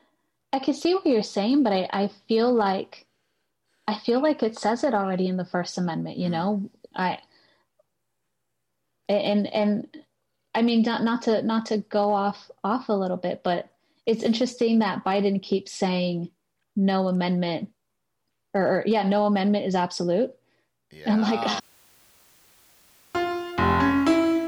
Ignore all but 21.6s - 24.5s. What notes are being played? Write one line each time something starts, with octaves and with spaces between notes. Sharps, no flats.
F4
F1
C#4
E4